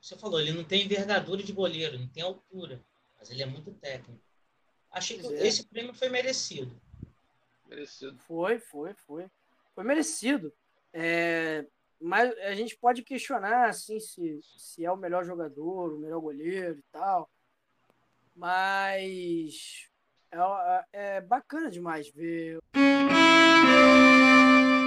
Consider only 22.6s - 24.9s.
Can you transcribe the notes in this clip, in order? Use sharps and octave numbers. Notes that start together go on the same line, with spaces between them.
C#4
E4
C4 D5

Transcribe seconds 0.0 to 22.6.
o que você falou, ele não tem envergadura de goleiro, não tem altura, mas ele é muito técnico. Achei que Pois é. esse prêmio foi merecido. Merecido. Foi, foi, foi. Foi merecido. É, mas a gente pode questionar assim, se, se é o melhor jogador, o melhor goleiro e tal. Mas é, é bacana demais ver